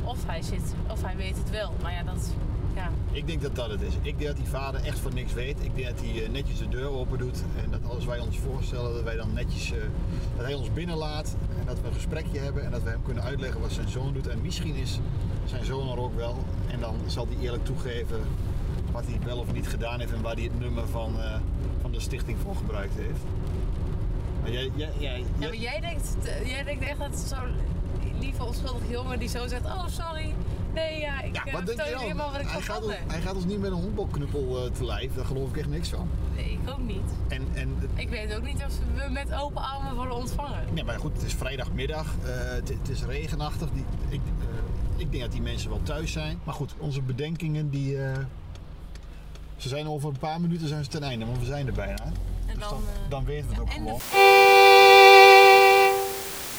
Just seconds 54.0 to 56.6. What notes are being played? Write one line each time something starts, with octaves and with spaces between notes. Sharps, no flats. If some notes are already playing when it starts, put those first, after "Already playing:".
G4 B4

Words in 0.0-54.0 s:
Of hij, zit, of hij weet het wel. Maar ja, dat. Ja. Ik denk dat dat het is. Ik denk dat die vader echt van niks weet. Ik denk dat hij eh, netjes de deur open doet. En dat als wij ons voorstellen, dat wij dan netjes eh, dat hij ons binnenlaat. En dat we een gesprekje hebben. En dat we hem kunnen uitleggen wat zijn zoon doet. En misschien is zijn zoon er ook wel. En dan zal hij eerlijk toegeven wat hij wel of niet gedaan heeft. En waar hij het nummer van, eh, van de stichting voor gebruikt heeft. Maar jij, jij, jij, Ja, maar jij denkt, jij denkt echt dat zo'n lieve onschuldige jongen die zo zegt: Oh, sorry. Nee, ja, ik Ja, eh, wat denk je helemaal wat ik hij, gaat ons, hij gaat ons niet met een honkbalknuppel eh, te lijf. Daar geloof ik echt niks van. Nee, ik ook niet. En, en Ik weet ook niet of we met open armen worden ontvangen. Ja, maar goed, het is vrijdagmiddag. eh, het, het is regenachtig. Die, ik, ik denk dat die mensen wel thuis zijn. Maar goed, onze bedenkingen die... ze zijn over een paar minuten zijn ze ten einde, want we zijn er bijna. En Dus dan, dan, weten we het ook en de gewoon.